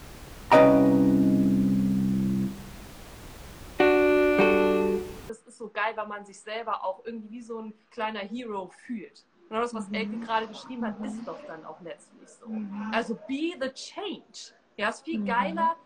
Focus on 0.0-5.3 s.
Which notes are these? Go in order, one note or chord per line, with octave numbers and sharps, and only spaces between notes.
C2 C#4 B4 D#5 G5 A#5
D4 F#4
G3 F#4 A4